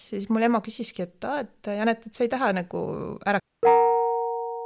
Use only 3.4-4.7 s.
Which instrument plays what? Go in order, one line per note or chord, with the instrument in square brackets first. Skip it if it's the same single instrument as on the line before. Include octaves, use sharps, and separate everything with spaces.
[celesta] A#4 F#5 A#5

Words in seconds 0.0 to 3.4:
siis mul ema küsiski, et aa, et Janet, et sa ei taha nagu ära